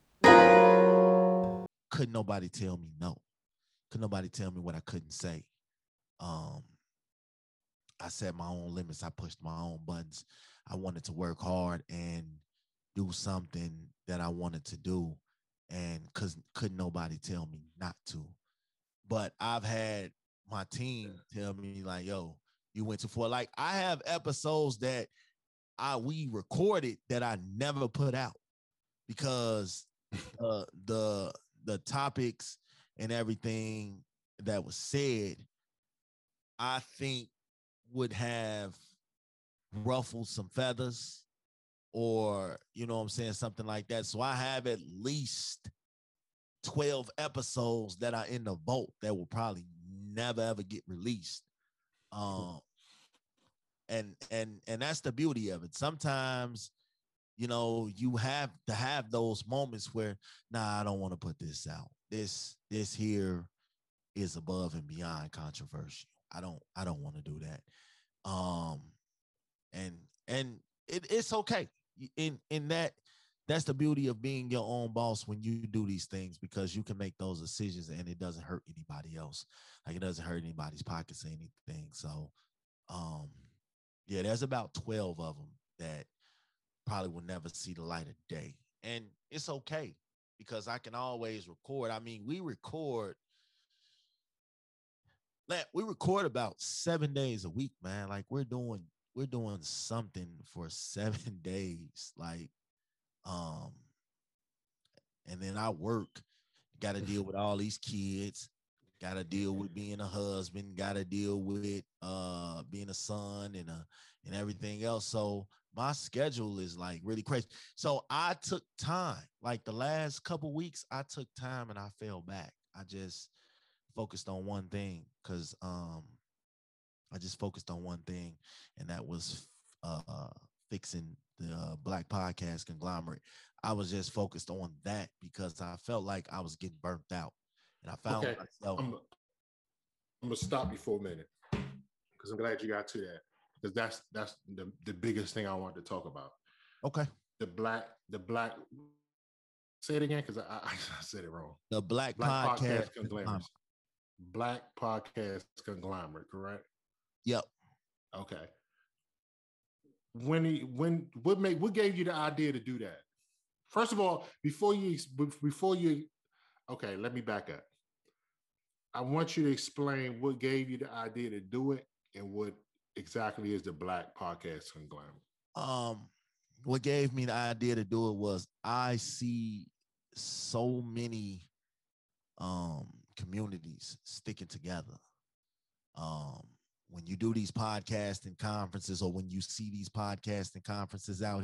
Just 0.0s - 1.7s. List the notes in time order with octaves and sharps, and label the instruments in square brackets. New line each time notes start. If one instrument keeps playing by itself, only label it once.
[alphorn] F#3 [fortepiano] C4 F4 [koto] G#4 B4 [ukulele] A#4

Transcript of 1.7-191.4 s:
couldn't nobody tell me no? Could nobody tell me what I couldn't say? Um, I set my own limits. I pushed my own buttons. I wanted to work hard and do something that I wanted to do, and cause couldn't nobody tell me not to. But I've had my team tell me like, "Yo, you went too far." Like I have episodes that I we recorded that I never put out because uh, the the topics and everything that was said, I think would have ruffled some feathers or you know what I'm saying something like that. So I have at least 12 episodes that are in the vault that will probably never ever get released. Um and and and that's the beauty of it sometimes you know you have to have those moments where nah i don't want to put this out this this here is above and beyond controversial i don't i don't want to do that um and and it, it's okay in in that that's the beauty of being your own boss when you do these things because you can make those decisions and it doesn't hurt anybody else like it doesn't hurt anybody's pockets or anything so um, yeah, there's about 12 of them that probably will never see the light of day. And it's okay because I can always record. I mean, we record we record about seven days a week, man. Like we're doing, we're doing something for seven days. Like, um, and then I work, got to deal with all these kids, got to deal with being a husband, got to deal with uh being a son and a and everything else. So my schedule is like really crazy. So I took time, like the last couple weeks, I took time and I fell back. I just focused on one thing because um I just focused on one thing, and that was uh fixing the uh, Black Podcast conglomerate. I was just focused on that because I felt like I was getting burnt out, and I found okay. myself. I'm, I'm gonna stop you for a minute because I'm glad you got to that because that's that's the, the biggest thing I want to talk about. Okay. The black the black. Say it again because I, I, I, said it wrong. The Black, black Podcast, podcast conglomerate. Black Podcast Conglomerate, correct? Yep. Okay. When he when what made what gave you the idea to do that? First of all, before you before you okay, let me back up. I want you to explain what gave you the idea to do it and what exactly is the Black Podcast Conglomerate. Um, what gave me the idea to do it was I see so many um communities sticking together. Um, when you do these podcasting conferences or when you see these podcasting conferences out